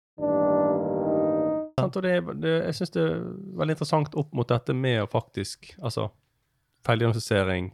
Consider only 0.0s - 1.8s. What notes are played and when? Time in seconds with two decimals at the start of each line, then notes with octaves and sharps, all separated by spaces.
0.20 A1 G2 D#3 G3 A#3 D4
1.04 D#4